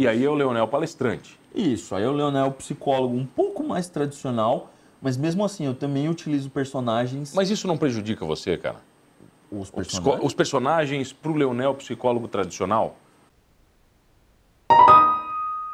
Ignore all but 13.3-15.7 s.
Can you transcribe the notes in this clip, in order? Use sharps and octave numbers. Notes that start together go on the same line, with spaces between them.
A#5
B5
D#6